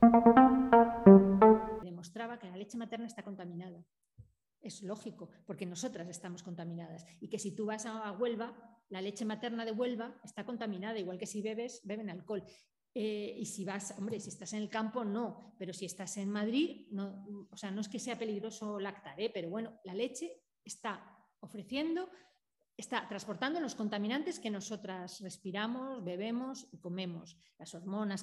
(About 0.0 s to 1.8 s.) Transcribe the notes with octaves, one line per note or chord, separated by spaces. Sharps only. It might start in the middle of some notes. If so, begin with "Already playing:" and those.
A#3
A#3
A#3
C4
A#3
G3
A3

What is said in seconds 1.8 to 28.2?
demostraba que la leche materna está contaminada. Es lógico, porque nosotras estamos contaminadas. Y que si tú vas a Huelva, la leche materna de Huelva está contaminada, igual que si bebes, beben alcohol. Eh, y si vas, hombre, si estás en el campo, no, pero si estás en Madrid, no, o sea, no es que sea peligroso lactar, ¿eh? pero bueno, la leche está ofreciendo, está transportando los contaminantes que nosotras respiramos, bebemos y comemos, las hormonas